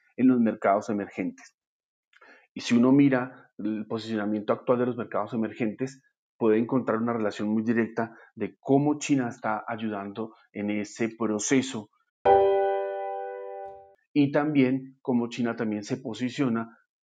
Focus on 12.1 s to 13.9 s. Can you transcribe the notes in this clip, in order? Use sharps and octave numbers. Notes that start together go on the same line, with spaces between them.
G4 B4 D5 G5